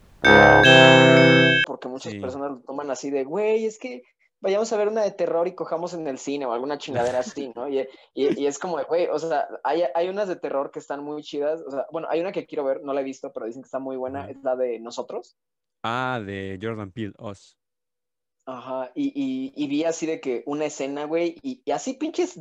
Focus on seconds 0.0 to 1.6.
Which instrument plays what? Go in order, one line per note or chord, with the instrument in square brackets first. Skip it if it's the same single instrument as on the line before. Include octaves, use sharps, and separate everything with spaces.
[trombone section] C#2 G#2 [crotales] G6 C#7
[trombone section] C3 E3 [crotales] G#6 E7 G7
[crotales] C#7